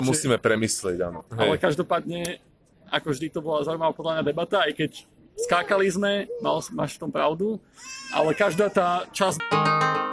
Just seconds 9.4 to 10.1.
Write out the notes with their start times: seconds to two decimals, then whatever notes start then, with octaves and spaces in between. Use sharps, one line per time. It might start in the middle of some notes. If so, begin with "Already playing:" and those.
Already playing: A#4
9.51 D#3 G#3
9.65 D#4
9.81 C4
9.95 D#3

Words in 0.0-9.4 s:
fakt, musíme že... premyslieť, áno. Hej. Ale každopádne ako vždy to bola zaujímavá podľa mňa debata, aj keď skákali sme, mal, máš v tom pravdu, ale každá tá časť